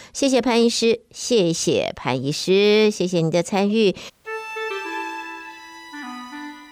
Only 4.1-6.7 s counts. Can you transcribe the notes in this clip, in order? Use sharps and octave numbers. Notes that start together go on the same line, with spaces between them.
A4 A5
A4
G4
E4
B5
D4
B3
D4